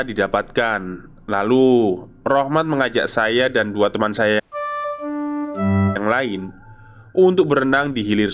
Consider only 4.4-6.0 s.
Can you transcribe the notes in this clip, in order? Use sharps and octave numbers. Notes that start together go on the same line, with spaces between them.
D5
D4
G2 G3 E5